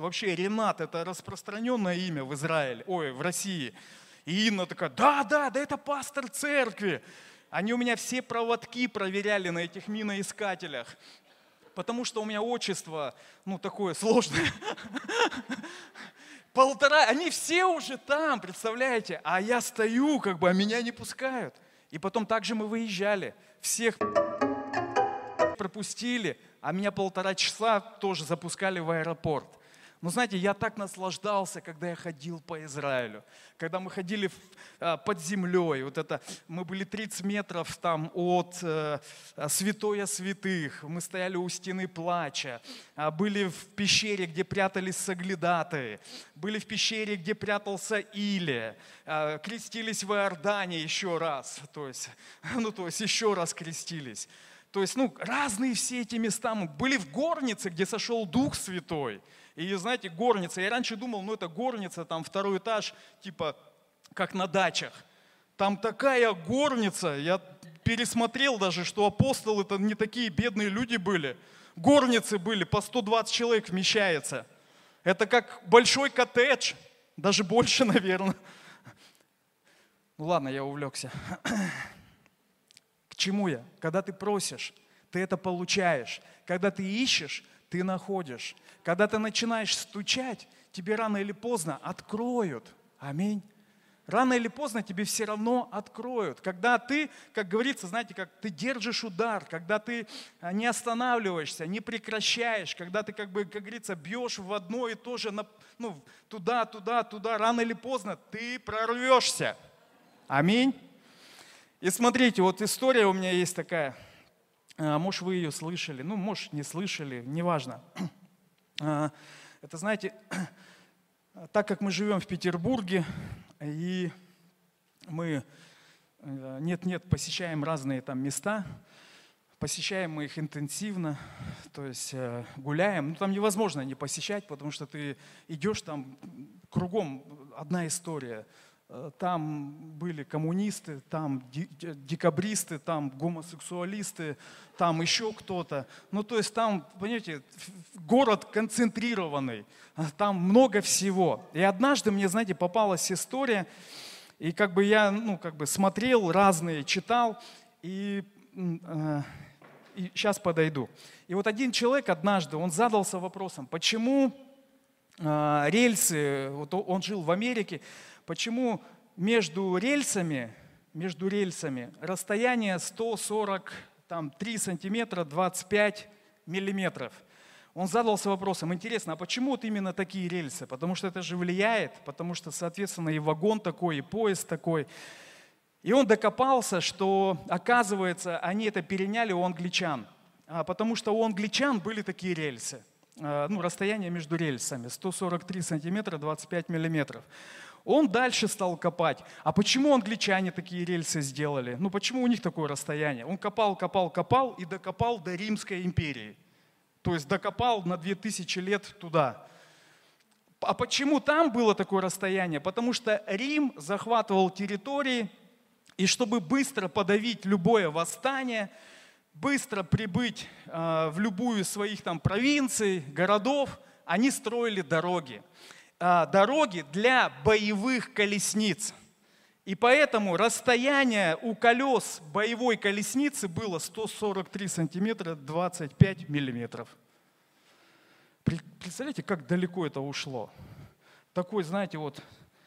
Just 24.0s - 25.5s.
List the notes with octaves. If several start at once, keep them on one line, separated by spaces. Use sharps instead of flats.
G#2
E4 D5
C#4 G#4
F4 G#5 A5
G#4 B4 G5
E4 B4 D#5